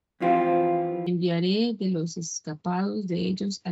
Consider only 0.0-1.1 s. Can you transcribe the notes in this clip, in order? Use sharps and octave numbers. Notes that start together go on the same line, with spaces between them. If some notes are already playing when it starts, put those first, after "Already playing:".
F2 E3 F4 G4 C5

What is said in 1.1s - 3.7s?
enviaré de los escapados de ellos a